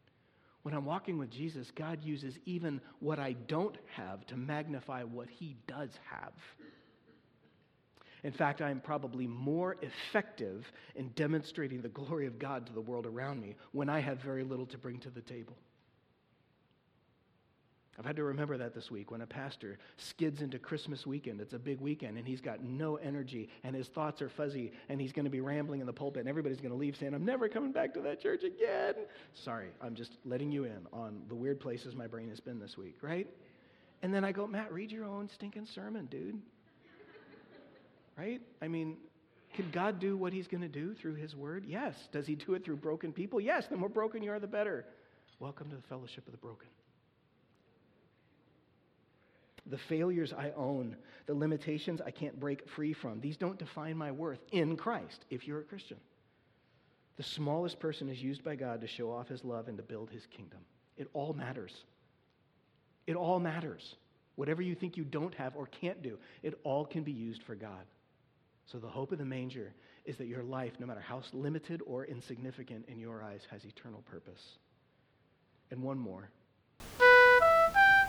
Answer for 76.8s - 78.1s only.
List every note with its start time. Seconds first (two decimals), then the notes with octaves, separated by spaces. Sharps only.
77.01 B4
77.41 E5
77.75 G5